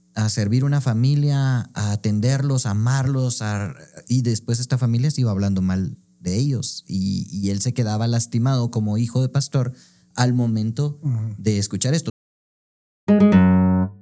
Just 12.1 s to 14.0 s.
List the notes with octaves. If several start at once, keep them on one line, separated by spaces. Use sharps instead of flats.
G#3
G#3
F#2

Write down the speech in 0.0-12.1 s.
a servir una familia, a atenderlos, a amarlos, a- y después esta familia se iba hablando mal de ellos y, y él se quedaba lastimado como hijo de pastor al momento de escuchar esto.